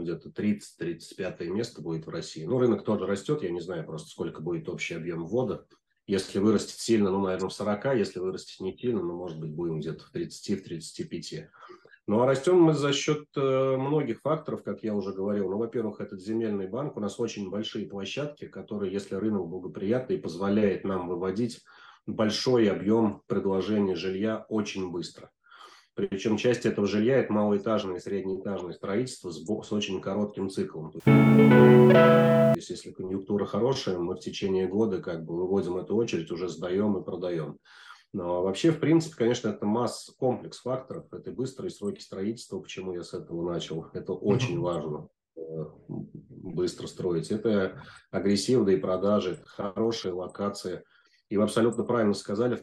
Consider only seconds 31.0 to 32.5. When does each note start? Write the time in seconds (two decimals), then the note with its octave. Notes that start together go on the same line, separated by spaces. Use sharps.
31.07 C#3 A3 C#4 E4 A4
31.39 A4
31.51 F#4 B4
31.90 C#5
31.94 B4 E5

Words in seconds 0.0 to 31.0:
где-то 30-35 место будет в России. Ну, рынок тоже растет, я не знаю просто, сколько будет общий объем ввода. Если вырастет сильно, ну, наверное, в 40, если вырастет не сильно, ну, может быть, будем где-то в 30, в 35. Ну, а растем мы за счет э, многих факторов, как я уже говорил. Ну, во-первых, этот земельный банк. У нас очень большие площадки, которые, если рынок благоприятный, позволяет нам выводить большой объем предложения жилья очень быстро. Причем часть этого жилья– это малоэтажное и среднеэтажное строительство с, с очень коротким циклом. То